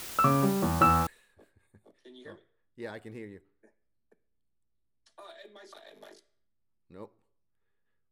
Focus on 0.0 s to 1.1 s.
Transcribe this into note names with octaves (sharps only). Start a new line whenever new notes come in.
E6
C#3 D6
G3
E2
E2 E6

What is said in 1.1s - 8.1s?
can you hear me? Yeah, I can hear you. Uh, and my and my Nope.